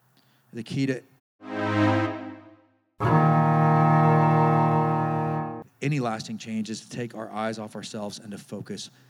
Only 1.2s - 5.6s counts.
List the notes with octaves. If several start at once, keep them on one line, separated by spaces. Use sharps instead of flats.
G#2 C4 D#4 E4
A#2 D#3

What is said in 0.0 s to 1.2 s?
The key to